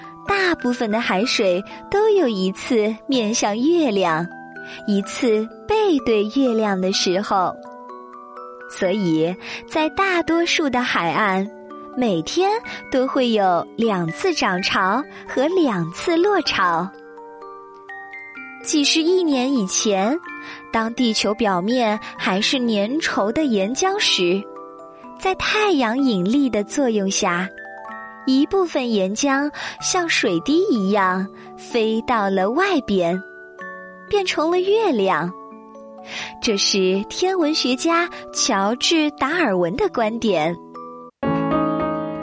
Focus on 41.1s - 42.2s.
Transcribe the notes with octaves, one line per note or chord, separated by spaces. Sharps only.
E3 A3 C#4
D#4
D#4